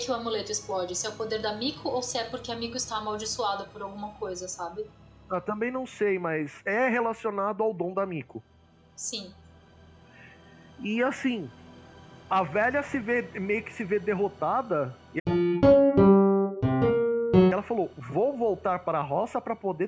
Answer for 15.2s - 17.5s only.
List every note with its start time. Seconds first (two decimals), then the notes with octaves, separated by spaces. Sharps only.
15.27 F3
15.63 C#4
15.97 G3
16.62 C3
16.82 A#3
17.34 F#3